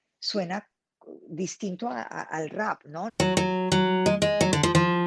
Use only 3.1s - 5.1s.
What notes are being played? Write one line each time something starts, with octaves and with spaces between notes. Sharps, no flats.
F#3
F#3
F#3
G#3
G#3
F#3
D3
F3
F3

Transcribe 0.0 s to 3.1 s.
suena distinto al rap, ¿no?